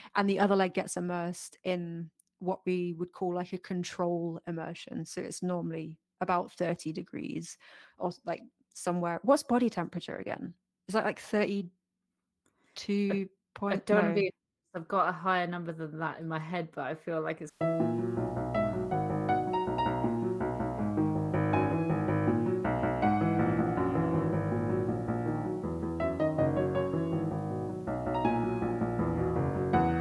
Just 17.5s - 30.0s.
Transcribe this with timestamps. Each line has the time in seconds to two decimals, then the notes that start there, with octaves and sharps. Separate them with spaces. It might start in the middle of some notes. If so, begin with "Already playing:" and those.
17.61 E3 E5
17.80 A#2
17.98 F#3
18.17 B1
18.36 B1
18.54 G#2 E5
18.73 F#3
18.91 G#1 F#5
19.10 G#1
19.29 B2 F#5
19.47 F#3
19.53 A#5
19.67 B1
19.78 A#5
19.86 B1
20.04 A#2
20.22 F#3
20.40 B1
20.60 B1
20.78 G#2
20.97 D#3
21.15 G#1
21.34 G#1
21.53 F#2 G#5
21.71 E3
21.90 G#1
22.08 G#1
22.27 A#2
22.46 F#3
22.64 B1
22.83 B1
23.02 G#2 F#5
23.21 E3
23.39 A#1
23.58 A#1
23.77 F#2
23.95 E3
24.13 G#1
24.33 G#1
24.52 A#2
24.69 F#3
24.88 A#1
25.08 A#1
25.26 D#3
25.44 F#3
25.63 E2
25.82 E2
26.00 F#2 E5
26.20 D#3 D#5
26.38 F#1 D#5
26.56 F#3 C#5
26.75 F#2 C#5
26.93 E3
27.12 G#1
27.31 G#1
27.50 B2
27.69 F#3
27.87 B1
28.06 B1
28.14 A#5
28.24 A#2 G#5
28.43 F#3
28.62 A#1
28.81 A#1
28.99 E2
29.18 B2
29.36 F#1
29.55 F#3
29.73 E2 F#5